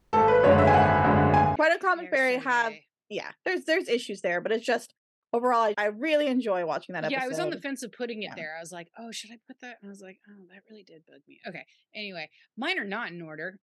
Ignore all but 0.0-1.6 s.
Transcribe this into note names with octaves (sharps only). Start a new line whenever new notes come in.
G#1 A4
B4
F#2 D3 G#3 C#5
E5
G#5
G#1 F#5
F#2 D3 G#3
G#5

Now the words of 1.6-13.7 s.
Quite a Common They're Fairy so have yeah, there's there's issues there, but it's just overall I, I really enjoy watching that episode. Yeah, I was on the fence of putting it Yeah. there. I was like, oh, should I put that? And I was like, oh, that really did bug me. Okay. Anyway, mine are not in order.